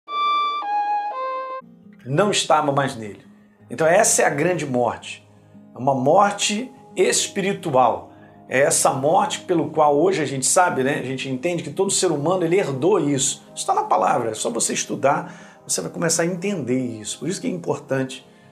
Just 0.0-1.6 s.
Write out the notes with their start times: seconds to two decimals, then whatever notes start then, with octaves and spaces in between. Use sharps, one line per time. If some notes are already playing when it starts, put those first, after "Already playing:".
0.10 D6
0.64 G#5
1.14 C5